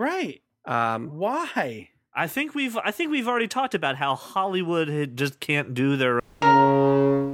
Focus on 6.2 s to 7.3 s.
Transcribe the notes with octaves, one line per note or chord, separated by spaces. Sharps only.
C#3 A#4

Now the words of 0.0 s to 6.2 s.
Right. Um, Why? I think we've I think we've already talked about how Hollywood just can't do their